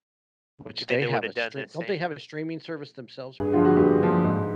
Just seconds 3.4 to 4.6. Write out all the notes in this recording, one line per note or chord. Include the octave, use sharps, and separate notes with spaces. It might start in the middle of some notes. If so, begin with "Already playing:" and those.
Already playing: G2 G#4
D3 F3 F4
F#4
G2 G4
D3 F3
G#2